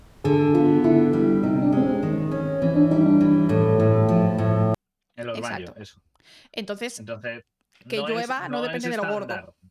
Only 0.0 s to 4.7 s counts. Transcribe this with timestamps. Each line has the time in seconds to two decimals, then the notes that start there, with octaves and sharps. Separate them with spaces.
0.24 D3 G#4
0.54 B3 F4
0.84 D3 E4
1.13 G3
1.43 C3 D#4
1.62 D4
1.73 G#3 C4
1.82 C#4
2.03 D#3
2.31 C#4
2.62 E3 C4
2.75 D4
2.91 G3 D#4
3.06 D4
3.21 E3
3.49 A2
3.80 A2
4.09 F3
4.38 A2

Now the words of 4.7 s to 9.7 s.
El orvallo, eso. Entonces, Entonces que llueva no, depende de lo gordo.